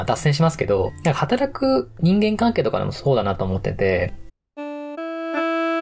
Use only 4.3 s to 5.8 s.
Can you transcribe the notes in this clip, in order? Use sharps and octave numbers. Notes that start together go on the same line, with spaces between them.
D4
E4
D4
E4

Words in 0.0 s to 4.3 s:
脱線しますけど、なんか働く人間関係とかでもそうだなと思ってて、